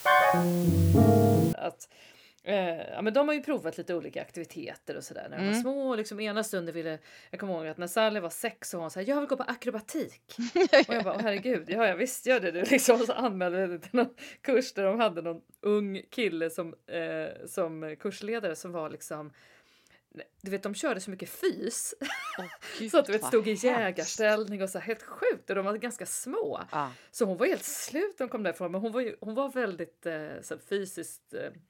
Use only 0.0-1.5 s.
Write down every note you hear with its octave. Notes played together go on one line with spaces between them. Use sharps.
D5 F#5 C6 C#6 G6 A6
C#5 D#5 F#5 G#5
F3
F#2 E3
G#2 C#3 A3 A#3
E3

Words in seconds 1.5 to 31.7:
Att, eh, ja, men de har ju provat lite olika aktiviteter och sådär när de var Mm. små. Och liksom ena stunden ville, jag kommer ihåg att när Sally var sex så var hon såhär, jag vill gå på akrobatik. Och jag bara, åh herregud, ja jag visst gör det du. Liksom, och så anmälde jag mig till någon kurs där de hade någon ung kille som, eh, som kursledare som var liksom du vet de körde så mycket fys Åh, gud, så att du vet stod i jägarställning och så här, helt sjukt och de var ganska små. Ja. Så hon var helt slut när hon kom därifrån men hon var, ju, hon var väldigt eh, så fysiskt eh,